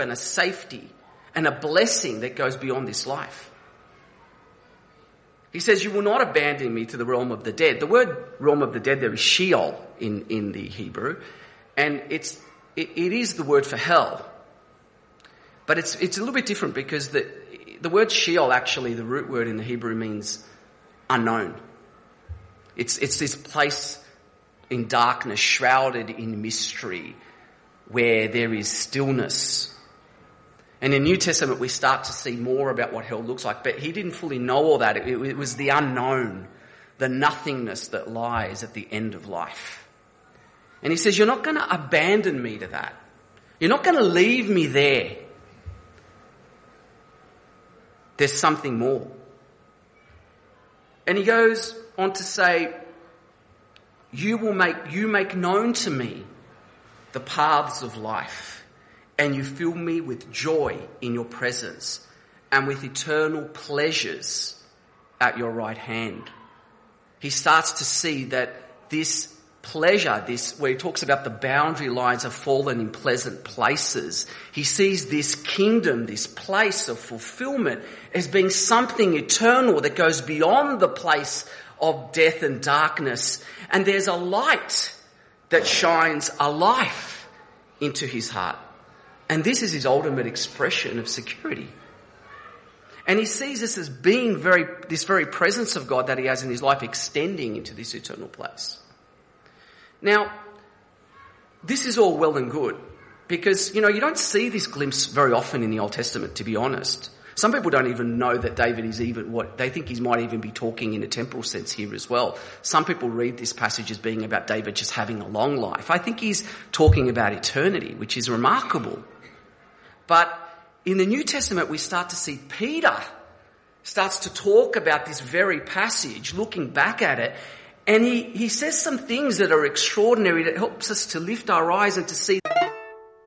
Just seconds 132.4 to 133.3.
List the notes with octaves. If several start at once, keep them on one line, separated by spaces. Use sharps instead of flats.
D#5
E5
F5
F#4
A4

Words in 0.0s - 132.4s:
and a safety and a blessing that goes beyond this life. He says, you will not abandon me to the realm of the dead. The word realm of the dead there is Sheol in, in the Hebrew. And it's it, it is the word for hell. But it's, it's a little bit different because the, the word Sheol actually, the root word in the Hebrew means unknown. It's, it's this place in darkness, shrouded in mystery, where there is stillness. And in the New Testament, we start to see more about what hell looks like, but he didn't fully know all that. It, it was the unknown, the nothingness that lies at the end of life. And he says, You're not going to abandon me to that. You're not going to leave me there. There's something more. And he goes on to say, You will make, you make known to me the paths of life, and you fill me with joy in your presence and with eternal pleasures at your right hand. He starts to see that this pleasure, this, where he talks about the boundary lines have fallen in pleasant places. He sees this kingdom, this place of fulfillment as being something eternal that goes beyond the place of death and darkness. And there's a light that shines a life into his heart. And this is his ultimate expression of security. And he sees this as being very, this very presence of God that he has in his life extending into this eternal place. Now, this is all well and good because, you know, you don't see this glimpse very often in the Old Testament, to be honest. Some people don't even know that David is even what they think he might even be talking in a temporal sense here as well. Some people read this passage as being about David just having a long life. I think he's talking about eternity, which is remarkable. But in the New Testament, we start to see Peter starts to talk about this very passage, looking back at it, and he, he says some things that are extraordinary that helps us to lift our eyes and to see